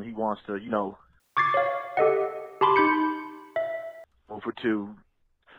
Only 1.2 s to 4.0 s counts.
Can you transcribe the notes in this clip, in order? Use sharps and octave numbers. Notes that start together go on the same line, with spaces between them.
C#6 D6 G#6 A6 C7
C#5 F5
G4 A4 D#5 F#5
G4 A5 B5 C6 D6
D#4 B5 G6 C#7
E5